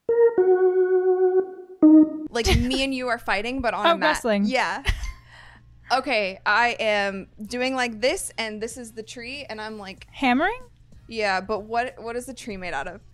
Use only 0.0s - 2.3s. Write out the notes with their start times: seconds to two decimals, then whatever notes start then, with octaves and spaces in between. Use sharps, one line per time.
0.09 A#4
0.38 F#4
1.82 D#4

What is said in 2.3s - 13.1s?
Like me and you are fighting, but on Oh, a mat. wrestling. Yeah. Okay, I am doing like this, and this is the tree, and I'm like, Hammering? yeah, but what what is the tree made out of?